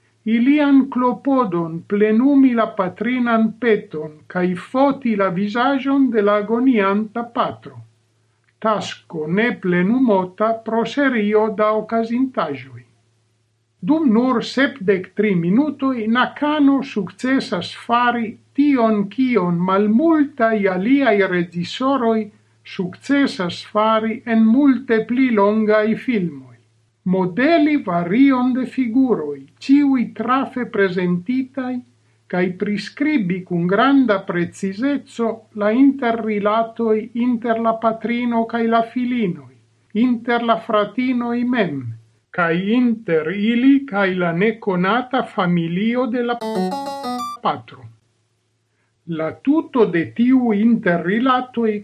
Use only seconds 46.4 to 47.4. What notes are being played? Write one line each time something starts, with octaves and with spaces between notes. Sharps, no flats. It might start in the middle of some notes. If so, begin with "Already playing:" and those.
A3
F#3
C#4
C#4
B3
D6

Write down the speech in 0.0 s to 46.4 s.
ilian clopodon plenumi la patrinan peton cae foti la visagion de la agonianta patro, tasco ne plenumota pro serio da ocasintagioi. Dum nur sepdec tri minutoi Nakano successas fari tion kion malmultai aliai regisoroi successas fari en multe pli longai filmoi. Modeli varion de figuroi, ciui trafe presentitai, cae prescribi cun granda precisezzo la interrilatoi inter la patrino cae la filinoi, inter la fratinoi mem, cae inter ili cae la nekonata familio de la